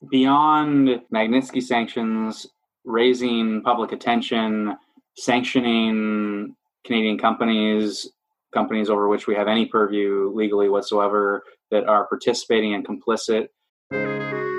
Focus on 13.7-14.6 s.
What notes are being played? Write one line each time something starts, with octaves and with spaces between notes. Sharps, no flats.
C#3 G#3 D#4 C5
G#4
G#4
F#4